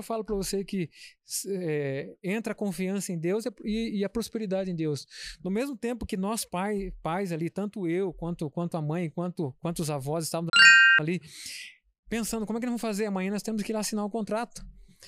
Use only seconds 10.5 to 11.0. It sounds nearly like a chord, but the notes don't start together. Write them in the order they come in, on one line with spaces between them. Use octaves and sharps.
F6 F7 G6 A#6 D#7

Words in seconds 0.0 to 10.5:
falo para você que é, entra a confiança em Deus e, e, a prosperidade em Deus? No mesmo tempo que nós pai, pais ali, tanto eu, quanto, quanto a mãe, quanto, quanto os avós estávamos